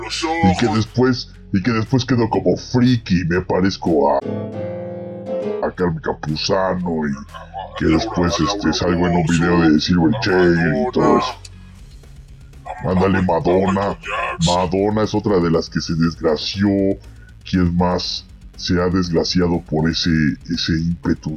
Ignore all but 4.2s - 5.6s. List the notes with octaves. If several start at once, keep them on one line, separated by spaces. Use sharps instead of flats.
E2 G#2 B2 E3 A3 C#4
G2 A#2 D#3 F3
F#3 G3 A3 A#3 C4 E4
A3 A#3 D#4 G#4 A#4 B4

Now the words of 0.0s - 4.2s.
los ojos. Y que después, y que después quedo como friki me parezco